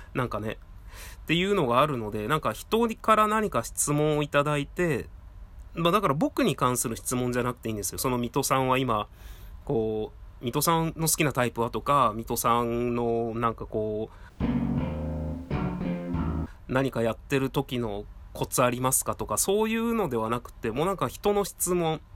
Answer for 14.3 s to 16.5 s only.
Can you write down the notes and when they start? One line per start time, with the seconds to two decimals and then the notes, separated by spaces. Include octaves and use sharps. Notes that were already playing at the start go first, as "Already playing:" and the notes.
14.40 B1 C#3 A#3 B3
14.77 D#2 C4
15.51 A#1 D#2 D3 F#3
15.80 F3 C4
16.13 A1 D#2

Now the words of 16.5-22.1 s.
う、何かやってる時のコツありますかとか、そういうのではなくて、もうなんか人の質問、